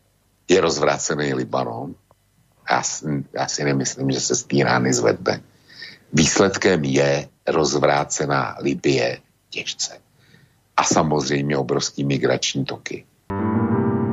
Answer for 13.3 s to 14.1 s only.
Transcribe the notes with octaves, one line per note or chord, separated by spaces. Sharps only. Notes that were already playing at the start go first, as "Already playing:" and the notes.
Already playing: G2
A2
A#2
C3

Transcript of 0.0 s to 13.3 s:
je rozvrácený Libanon. Já, já si nemyslím, že se z té rány zvedne. Výsledkem je rozvrácená Libie těžce. A samozřejmě obrovský migrační toky.